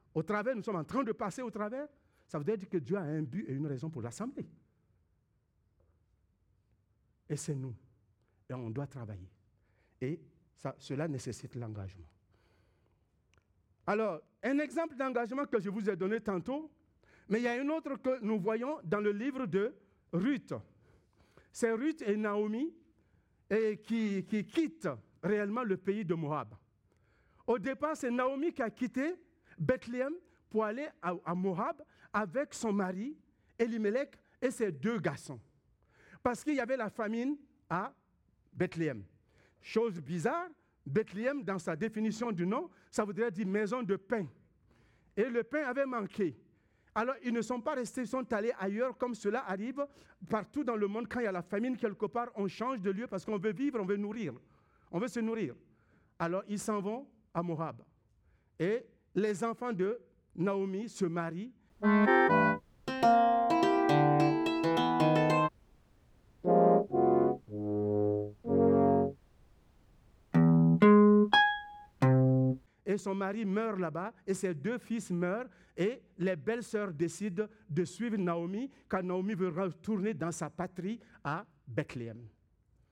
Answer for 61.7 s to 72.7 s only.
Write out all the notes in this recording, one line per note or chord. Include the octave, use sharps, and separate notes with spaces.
G#3 A3
C4 F4 G4 A4 G5 A#5
G2 E3 A3 B4
C4
A#3
E4
G4
D3
E4
E5
E3
B3
D#3
A4
C5
F3 G3 G#3 A#3 C#4 F4
F#2 C#3 G#3 B3 F4 F#4
G#2
F#2 C#3 A#3
E2
G#3
G#5
C3